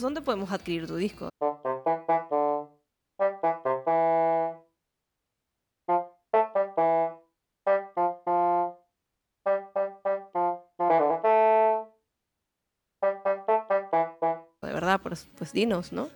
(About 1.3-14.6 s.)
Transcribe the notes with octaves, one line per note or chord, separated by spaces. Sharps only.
D3
C3
E3
E3
D3
G3
E3
C3
E3
F3
A3
G3
E3
G3
F3
F3
G3
G3
G3
F3
F3
E3
D3
E3
A3
G3
G3
A3
G3
E3
E3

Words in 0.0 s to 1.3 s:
¿Dónde podemos adquirir tu disco?